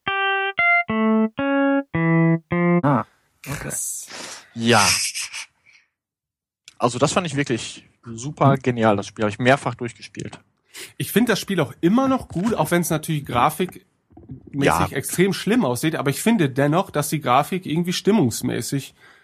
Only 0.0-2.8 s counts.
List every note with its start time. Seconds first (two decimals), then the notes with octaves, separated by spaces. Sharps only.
0.08 G4
0.59 F5
0.90 A3
1.39 C#4
1.95 E3
2.52 F3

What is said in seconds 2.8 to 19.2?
Ah, Ja. Also das fand ich wirklich super genial, das Spiel. Habe ich mehrfach durchgespielt. Ich finde das Spiel auch immer noch gut, auch wenn es natürlich grafikmäßig Ja. extrem schlimm aussieht, aber ich finde dennoch, dass die Grafik irgendwie stimmungsmäßig